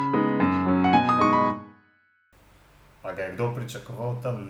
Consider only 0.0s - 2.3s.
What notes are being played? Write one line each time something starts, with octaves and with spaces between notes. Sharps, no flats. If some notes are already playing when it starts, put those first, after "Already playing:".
Already playing: C#3 B5
G#3 B3 D#4
F#2
F#3 C#4
F#5
B2 G#5
D#6
G#3 D#4 C#6
B5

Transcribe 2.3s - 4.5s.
Pa ga je kdo pričakoval tam?